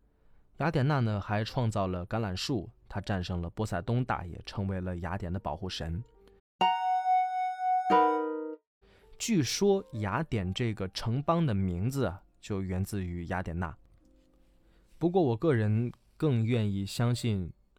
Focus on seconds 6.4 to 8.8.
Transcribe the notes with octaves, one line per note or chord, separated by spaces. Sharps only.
F#5 A#5
D#4 A#4 B4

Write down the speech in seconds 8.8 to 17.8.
据说雅典这个城邦的名字啊，就源自于雅典娜。不过我个人更愿意相信，